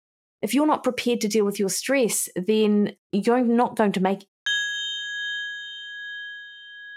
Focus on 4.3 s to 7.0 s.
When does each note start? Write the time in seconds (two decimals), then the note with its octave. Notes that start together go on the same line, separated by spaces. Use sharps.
4.46 G#6 G7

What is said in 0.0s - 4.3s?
If you're not prepared to deal with your stress, then you're not going to make